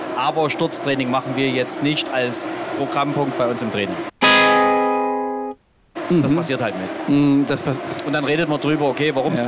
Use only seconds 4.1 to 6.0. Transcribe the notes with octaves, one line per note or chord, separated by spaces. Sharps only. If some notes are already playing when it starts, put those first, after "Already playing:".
C4 G#4 B4 D#5 G#5